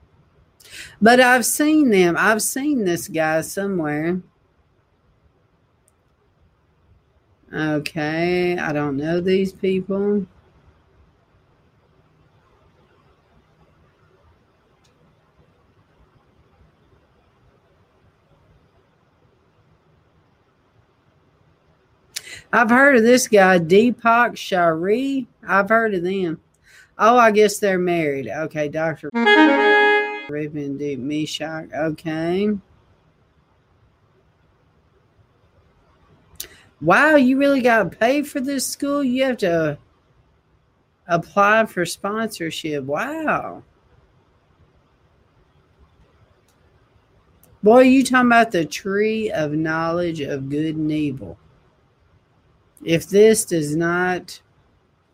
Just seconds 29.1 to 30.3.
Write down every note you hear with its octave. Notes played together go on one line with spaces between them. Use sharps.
A#3
G#4
D#4
C#4
G#4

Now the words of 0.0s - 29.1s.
But I've seen them. I've seen this guy somewhere. Okay. I don't know these people. I've heard of this guy, Deepak Shari. I've heard of them. Oh, I guess they're married. Okay, Dr.